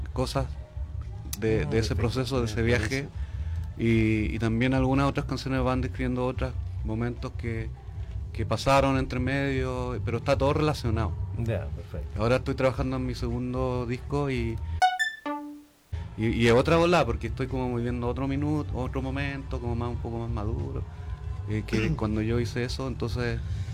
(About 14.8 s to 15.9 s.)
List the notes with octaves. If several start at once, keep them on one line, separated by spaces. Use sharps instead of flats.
F#5
A6
D4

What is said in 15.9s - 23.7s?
y, y es otra bola porque estoy como viviendo otro minuto, otro momento, como más un poco más maduro. eh, que cuando yo hice eso, entonces